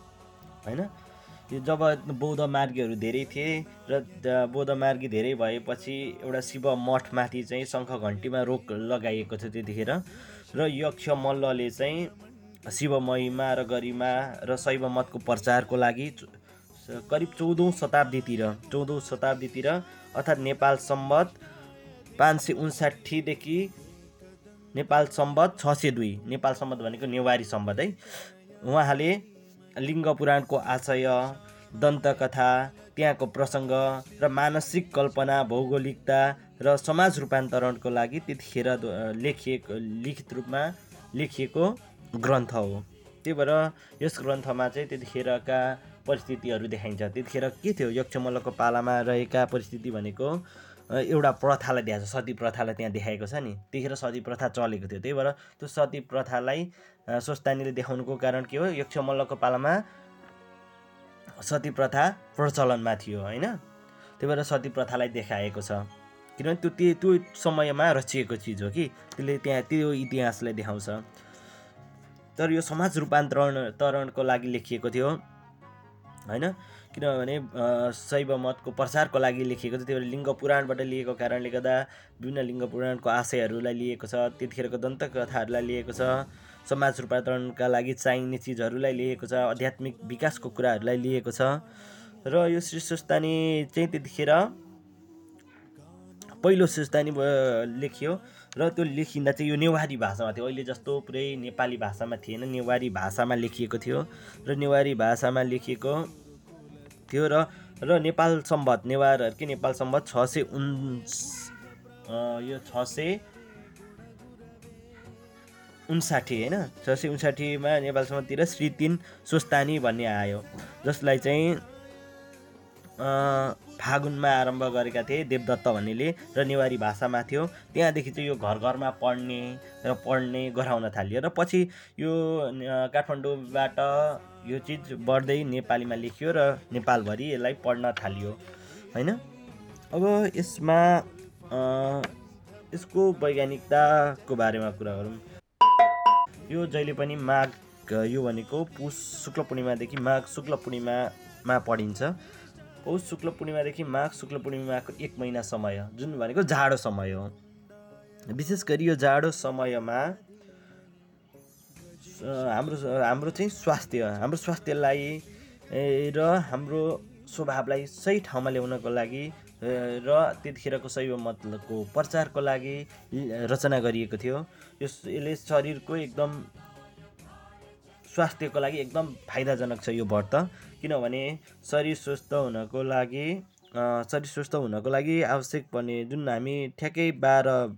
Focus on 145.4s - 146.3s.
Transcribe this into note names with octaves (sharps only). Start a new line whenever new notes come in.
B5
F5
B5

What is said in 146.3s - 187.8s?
यो जहिले पनि माघ यो भनेको पुष शुक्ल पूर्णिमादेखि माघ शुक्ल पूर्णिमामा पढिन्छ। पौष शुक्ल पूर्णिमादेखि माघ शुक्ल पूर्णिमाको एक महिना समय जुन भनेको जाडो समय हो। विशेष गरी यो जाडो समयमा हाम्रो हाम्रो चाहिँ स्वास्थ्य हाम्रो स्वास्थ्यलाई र हाम्रो स्वभावलाई सही ठाउँमा ल्याउनको लागि र त्यतिखेरको शैव मतको प्रचारको लागि रचना गरिएको थियो। यो यसले शरीरको एकदम स्वास्थ्यको लागि एकदम फाइदाजनक छ यो व्रत। किनभने शरीर स्वस्थ हुनको लागि शरीर स्वस्थ हुनको लागि आवश्यक पर्ने जुन हामी ठ्याक्कै बाह्र